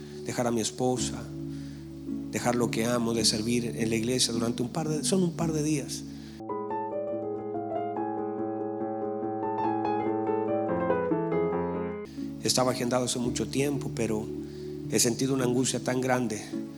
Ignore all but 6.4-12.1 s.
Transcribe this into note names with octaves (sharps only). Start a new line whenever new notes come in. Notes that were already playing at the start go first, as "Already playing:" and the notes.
Already playing: A2
G#3 B5
A2 A5
G#3 D5
D5
A2
G#4
G#3 G#4
A2 F5
E5
G#3 F5
A2 G#5
G#3
A2
G#3
A2
G#3
A2
G#3 A5
A5
A2 G#5
G#3 G#5
G#4
A2 A4
G#3 A4
A2 D5
F2 C5
C5
G#3 B4
E3 A4
F2 G#4
F2
G#3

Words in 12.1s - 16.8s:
Estaba agendado hace mucho tiempo, pero he sentido una angustia tan grande